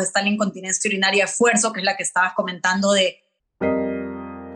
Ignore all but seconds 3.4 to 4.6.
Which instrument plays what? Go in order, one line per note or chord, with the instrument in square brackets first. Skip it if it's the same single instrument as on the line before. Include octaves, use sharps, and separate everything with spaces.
[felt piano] F2 G3 A#4 D#5 B6 C7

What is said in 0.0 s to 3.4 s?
Está la incontinencia urinaria esfuerzo, que es la que estabas comentando de